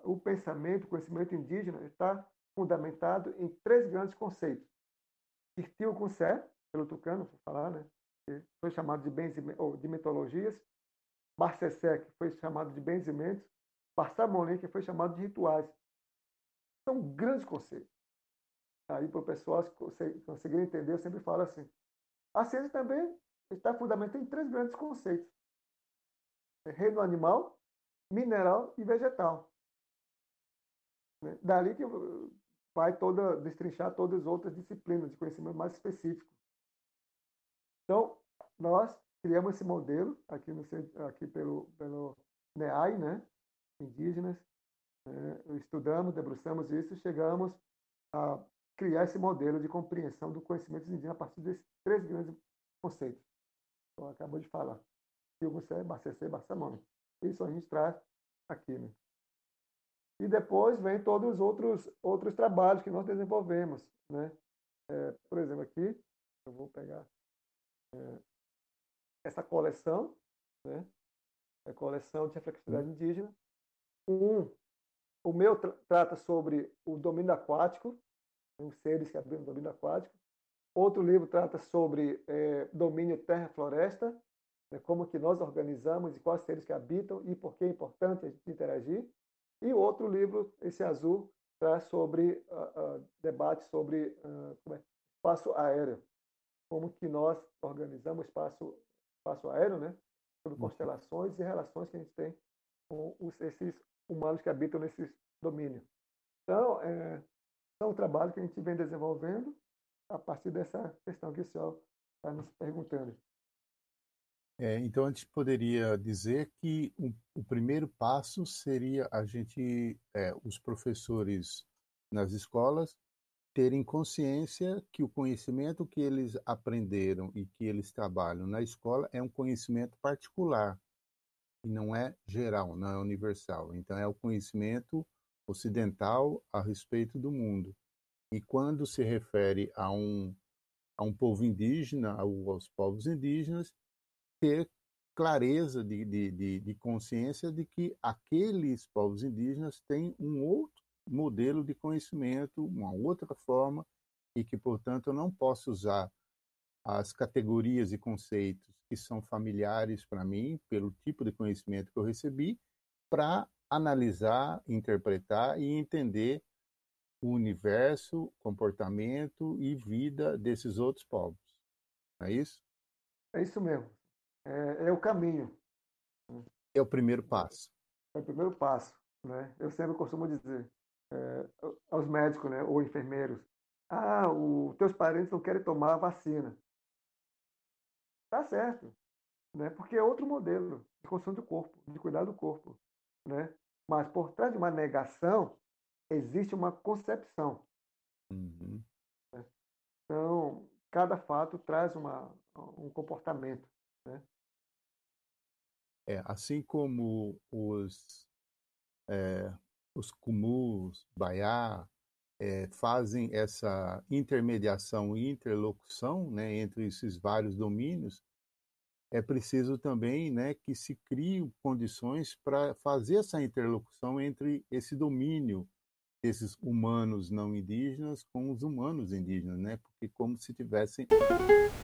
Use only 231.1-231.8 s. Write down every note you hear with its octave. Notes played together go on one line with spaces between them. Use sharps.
A4
C#5
F4
F#4
G#4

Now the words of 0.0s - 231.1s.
o pensamento, o conhecimento indígena está fundamentado em três grandes conceitos. Tirtil Kunsé, pelo tucano, vou falar, né? que foi chamado de, benzime, ou de mitologias. Barcessé, que foi chamado de benzimentos. Passamolém, que foi chamado de rituais. São grandes conceitos. Aí, para o pessoal conseguir entender, eu sempre falo assim: a ciência também está fundamentada em três grandes conceitos: é reino animal, mineral e vegetal. Né? Dali que vai toda destrinchar todas as outras disciplinas de conhecimento mais específico. Então, nós criamos esse modelo aqui, no, aqui pelo, pelo NEAI, né? indígenas, né, estudamos, debruçamos isso, chegamos a criar esse modelo de compreensão do conhecimento indígena a partir desses três grandes conceitos. Então, acabou de falar. Tilgucé, Bacecê, Bassamone. Isso a gente traz aqui. Né? E depois vem todos os outros, outros trabalhos que nós desenvolvemos. Né? É, por exemplo, aqui, eu vou pegar é, essa coleção, né? a coleção de reflexividade indígena, um, o meu tra trata sobre o domínio aquático, os seres que habitam no domínio aquático. Outro livro trata sobre é, domínio terra-floresta, né, como que nós organizamos e quais seres que habitam e por que é importante a gente interagir. E outro livro, esse azul, traz sobre uh, uh, debate sobre uh, é, espaço aéreo, como que nós organizamos espaço espaço aéreo, né? Sobre uhum. constelações e relações que a gente tem com os, esses humanos que habitam nesse domínio. Então, é, é um trabalho que a gente vem desenvolvendo a partir dessa questão que o senhor está nos perguntando. É, então, a gente poderia dizer que o, o primeiro passo seria a gente, é, os professores nas escolas, terem consciência que o conhecimento que eles aprenderam e que eles trabalham na escola é um conhecimento particular e não é geral, não é universal. Então, é o conhecimento ocidental a respeito do mundo. E quando se refere a um, a um povo indígena, aos povos indígenas, ter clareza de, de, de, de consciência de que aqueles povos indígenas têm um outro modelo de conhecimento, uma outra forma, e que, portanto, eu não posso usar as categorias e conceitos que são familiares para mim, pelo tipo de conhecimento que eu recebi, para analisar, interpretar e entender o universo, comportamento e vida desses outros povos. Não é isso? É isso mesmo. É, é o caminho. É o primeiro passo. É o primeiro passo. Né? Eu sempre costumo dizer é, aos médicos né, ou enfermeiros: ah, os teus parentes não querem tomar a vacina. Tá certo, né? porque é outro modelo de construção do corpo, de cuidar do corpo. Né? Mas por trás de uma negação existe uma concepção. Uhum. Né? Então, cada fato traz uma, um comportamento. Né? É, assim como os, é, os Kumus, Baiá, é, fazem essa intermediação e interlocução né, entre esses vários domínios, é preciso também né, que se criem condições para fazer essa interlocução entre esse domínio desses humanos não indígenas com os humanos indígenas, né? Porque como se tivessem